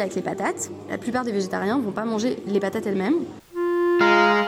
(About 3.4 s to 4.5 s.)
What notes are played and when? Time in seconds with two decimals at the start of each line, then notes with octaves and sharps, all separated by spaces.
3.53 F4
4.01 G#3 F5 A#5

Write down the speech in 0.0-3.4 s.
avec les patates, la plupart des végétariens ne vont pas manger les patates elles-mêmes